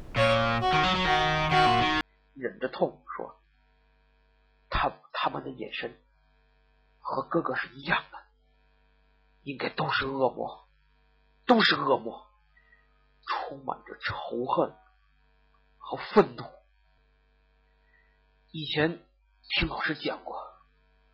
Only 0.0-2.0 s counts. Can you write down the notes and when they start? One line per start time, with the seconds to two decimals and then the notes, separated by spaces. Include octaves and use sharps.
0.17 A#2 C#5
0.61 F#4
0.73 D#3
0.84 F#3
0.95 F#3
1.06 D#3 F#4
1.51 D#3 F#4
1.66 A#2
1.80 D#3